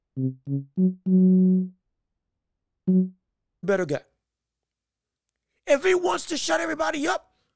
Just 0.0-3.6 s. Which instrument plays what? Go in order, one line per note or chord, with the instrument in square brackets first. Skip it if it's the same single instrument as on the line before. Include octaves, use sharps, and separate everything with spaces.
[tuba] C3
C#3
F#3
F#3
F#3